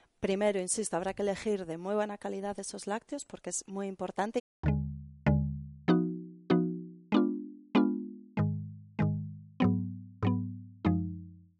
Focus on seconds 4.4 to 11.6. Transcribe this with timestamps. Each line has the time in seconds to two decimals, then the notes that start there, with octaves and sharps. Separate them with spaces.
4.63 D#2 D3 G#3
5.26 D#2 D3 G#3
5.88 F3 B3 D#4 F#4
6.50 F3 B3 D#4 F#4
7.12 G#3 B3 D4 F4
7.75 G#3 B3 D4 F4
8.37 G#2 D#3 G#3
8.99 G#2 D#3 G#3
9.60 G#2 F#3 B3
10.23 G#2 F#3 B3
10.85 F#2 F3 G#3 D#4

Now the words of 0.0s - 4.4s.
Primero, insisto, habrá que elegir de muy buena calidad esos lácteos porque es muy importante